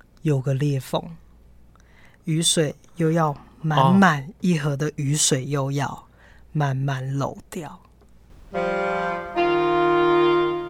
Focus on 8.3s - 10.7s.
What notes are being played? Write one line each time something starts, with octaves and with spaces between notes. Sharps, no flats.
F3 G3
D#3 D#4 F4